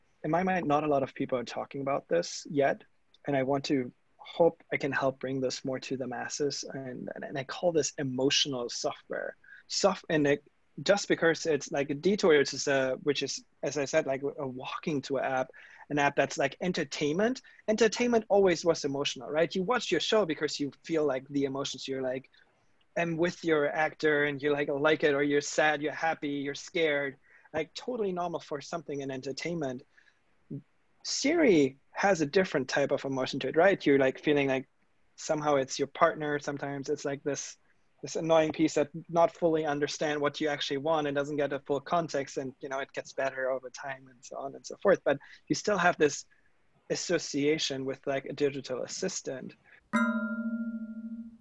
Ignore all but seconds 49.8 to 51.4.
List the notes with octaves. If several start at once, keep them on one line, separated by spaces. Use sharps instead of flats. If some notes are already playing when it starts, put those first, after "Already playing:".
A3 A#3 F6